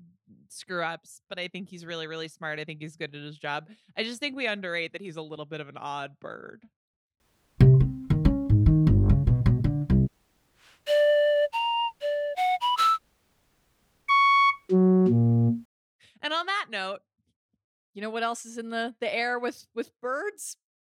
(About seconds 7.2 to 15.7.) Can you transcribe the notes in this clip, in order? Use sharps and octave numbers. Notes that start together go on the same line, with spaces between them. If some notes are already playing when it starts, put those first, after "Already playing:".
C3
C4
D#3
C#4
G#2
D#3
G1
C#3
B2
B2
D3
C2
D5
A#5
D5
F#5
B5
E6
C#6
F#3
A#2